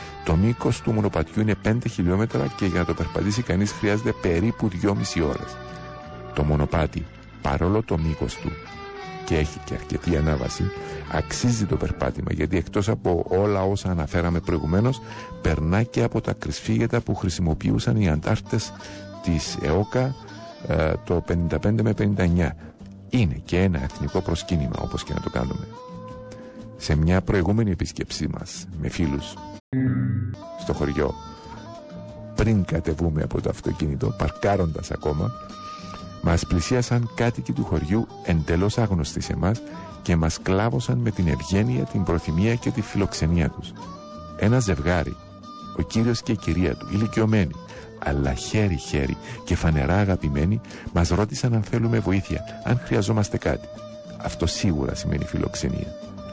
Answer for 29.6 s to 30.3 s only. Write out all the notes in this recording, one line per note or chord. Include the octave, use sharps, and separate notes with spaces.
C3
B2
G2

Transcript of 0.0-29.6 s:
Το μήκος του μονοπατιού είναι 5 χιλιόμετρα και για να το περπατήσει κανείς χρειάζεται περίπου 2,5 ώρες. Το μονοπάτι παρόλο το μήκος του και έχει και αρκετή ανάβαση. Αξίζει το περπάτημα γιατί εκτός από όλα όσα αναφέραμε προηγουμένως περνά και από τα κρυσφύγετα που χρησιμοποιούσαν οι αντάρτες της ΕΟΚΑ ε, το 55 με 59 είναι και ένα εθνικό προσκύνημα όπως και να το κάνουμε. Σε μια προηγούμενη επίσκεψή μας με φίλους